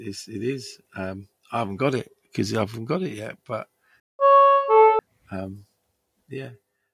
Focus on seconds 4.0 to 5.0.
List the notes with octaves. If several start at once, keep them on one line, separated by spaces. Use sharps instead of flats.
C#5
A4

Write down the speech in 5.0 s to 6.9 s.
um, yeah,